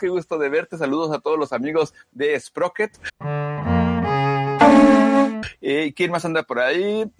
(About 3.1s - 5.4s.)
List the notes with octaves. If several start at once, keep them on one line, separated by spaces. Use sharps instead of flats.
D3
F2 A#3
C#3 G#4
A3 A#3 C#4 D4